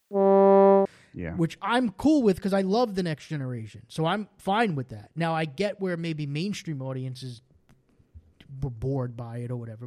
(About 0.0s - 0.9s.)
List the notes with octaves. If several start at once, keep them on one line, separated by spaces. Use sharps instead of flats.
G3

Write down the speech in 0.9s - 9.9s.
yeah. which I'm cool with because I love the next generation. So I'm fine with that. Now I get where maybe mainstream audiences were bored by it or whatever,